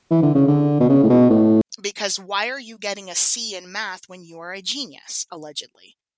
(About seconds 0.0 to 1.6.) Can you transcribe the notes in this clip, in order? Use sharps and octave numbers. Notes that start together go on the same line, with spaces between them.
E3
D3
C#3
D3
B2
C#3
A2
B2
A2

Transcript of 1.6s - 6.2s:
because why are you getting a C in math when you are a genius, allegedly?